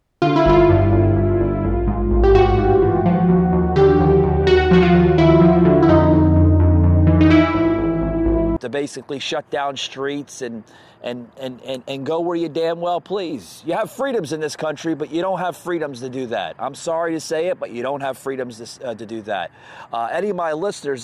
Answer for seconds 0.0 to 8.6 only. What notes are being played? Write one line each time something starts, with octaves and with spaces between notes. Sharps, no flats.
D3 F4
E4
G1 F4
G2
G1
G1
G1
A1
G#2
A1
G4
G#2 F#4
G#2
E3
F3
D#2
D#2
D3 G4
D#2
D#2
D#2 F#4
F3 F#4
F4
D#2
D#2 E4
F3
D3
E4
F2 D#4
F2
F2
F2
F2
E3
D#4
E3 E4
G#1
G#1
G#1
G#1